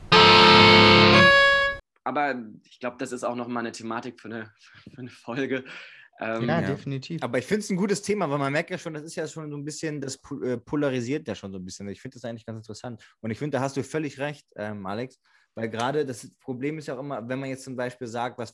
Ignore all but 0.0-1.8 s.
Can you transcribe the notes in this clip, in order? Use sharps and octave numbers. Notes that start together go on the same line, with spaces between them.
G#2 F3 A4
C#5